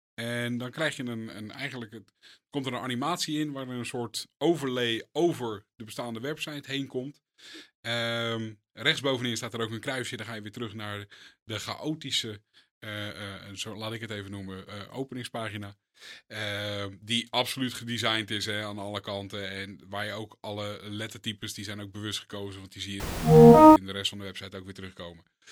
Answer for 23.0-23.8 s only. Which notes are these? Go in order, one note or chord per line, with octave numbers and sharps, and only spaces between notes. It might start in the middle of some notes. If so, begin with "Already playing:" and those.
D#3 A#3
D#4